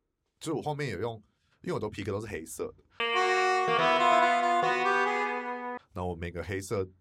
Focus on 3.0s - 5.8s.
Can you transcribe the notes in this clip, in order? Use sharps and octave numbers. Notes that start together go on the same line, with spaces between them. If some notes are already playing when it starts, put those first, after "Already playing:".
Already playing: A#3
F#4
A#3
B3 E4
F4
E4
F4
F4
B3 F#4
G4
G#4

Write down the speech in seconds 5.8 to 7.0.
然后我每个黑色